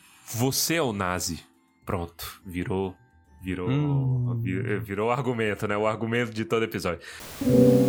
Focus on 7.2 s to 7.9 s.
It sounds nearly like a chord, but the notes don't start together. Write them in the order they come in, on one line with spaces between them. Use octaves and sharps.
C#4 B3 C3 A#3 G3